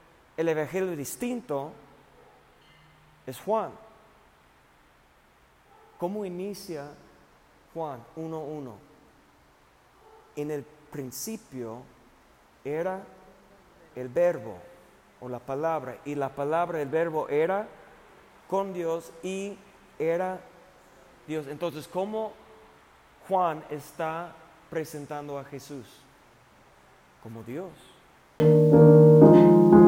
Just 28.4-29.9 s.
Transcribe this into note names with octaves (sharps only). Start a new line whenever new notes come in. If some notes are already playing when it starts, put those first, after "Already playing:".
Already playing: D#3 A#3 D4
D#3 A#3 D4
F3 G#3 D#4
F3 G#3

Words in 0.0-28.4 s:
el evangelio distinto es Juan. ¿Cómo inicia Juan 1.1? En el principio era el verbo o la palabra y la palabra, el verbo era con Dios y era Dios. Entonces, ¿cómo Juan está presentando a Jesús? Como Dios,